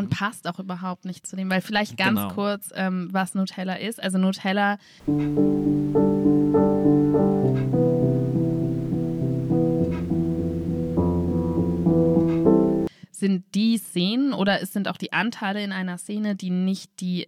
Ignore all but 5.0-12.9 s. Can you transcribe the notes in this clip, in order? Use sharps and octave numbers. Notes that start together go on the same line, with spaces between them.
D3
G3 D4 A4
D3
G3 D4 A4
D3
G3 D4 A4
D3
G3 D4 A4
C3
E3 B3
C3
E3 B3
C3
E3 B3
C3
E3 B3
F2
E3 B3
F2
E3 B3
F2
E3 B3
F2
E3 B3
E3
G3 C4 E4 A4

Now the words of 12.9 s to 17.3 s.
sind die Szenen oder es sind auch die Anteile in einer Szene, die nicht die